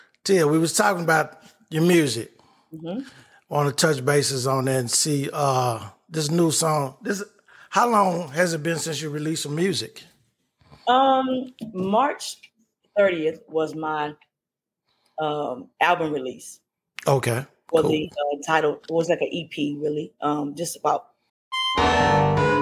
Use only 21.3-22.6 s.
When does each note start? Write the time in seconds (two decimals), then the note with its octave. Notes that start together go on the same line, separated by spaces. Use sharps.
21.53 C6
21.77 E2 A3 B3 D4 A#4
22.00 G1
22.37 G#2 G#3 D4 B4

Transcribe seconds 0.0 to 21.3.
Tia, we was talking about your music. Want to touch bases on that and see uh, this new song. This how long has it been since you released some music? Um, March 30th was my um album release. Okay, was cool. the uh, title was like an EP really, um, just about